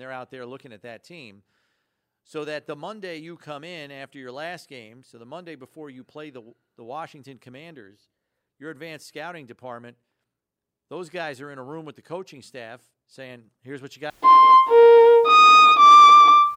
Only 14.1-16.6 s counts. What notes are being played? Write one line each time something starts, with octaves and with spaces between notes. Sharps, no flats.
C6
A#4
D#6
D6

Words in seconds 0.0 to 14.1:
They're out there looking at that team, so that the Monday you come in after your last game, so the Monday before you play the the Washington Commanders, your advanced scouting department those guys are in a room with the coaching staff saying, here's what you got